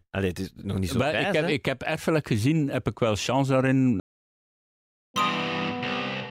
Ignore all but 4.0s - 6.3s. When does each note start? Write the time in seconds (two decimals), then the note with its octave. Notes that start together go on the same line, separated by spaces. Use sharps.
5.16 G2 E3 B3 C6 D#6 D7
5.83 C2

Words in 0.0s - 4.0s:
Allee, het is nog niet zo Maar grijs, ik, heb, hè? ik heb erfelijk gezien, heb ik wel chance daarin.